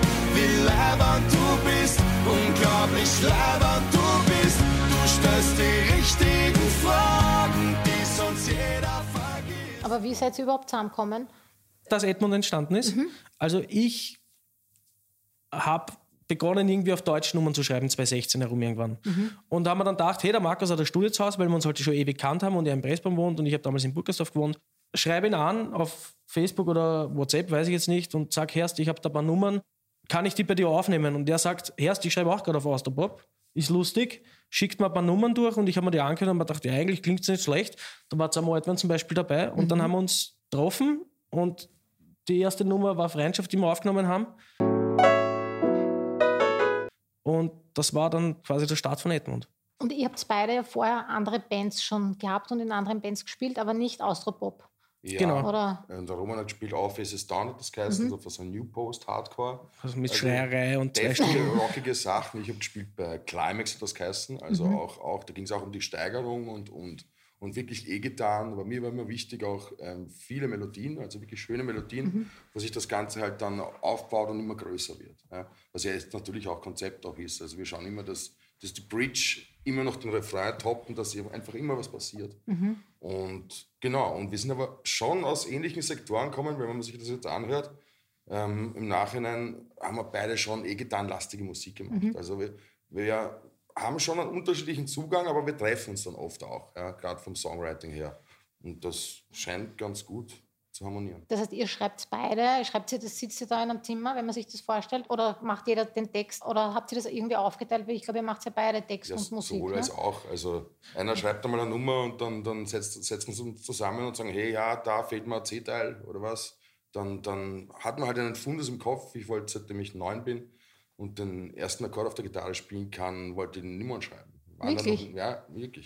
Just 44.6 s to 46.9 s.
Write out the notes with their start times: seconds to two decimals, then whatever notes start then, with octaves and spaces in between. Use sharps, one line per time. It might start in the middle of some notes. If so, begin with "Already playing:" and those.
Already playing: A2 F#3 A3 C#4
44.99 F#5
45.03 C#5 E5
45.62 F#3 B3 E4
46.20 B4 D#5
46.40 A4 C#5
46.59 G#4 B4